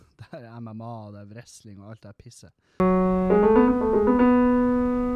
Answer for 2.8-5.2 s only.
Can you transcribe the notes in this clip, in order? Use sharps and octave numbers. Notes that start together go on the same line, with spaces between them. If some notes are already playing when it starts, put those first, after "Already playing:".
Already playing: F#3
G#3
A3
B3
B3
A3
G#3
B3
B3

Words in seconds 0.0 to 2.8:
Det er MMA og det er wrestling og alt det pisset.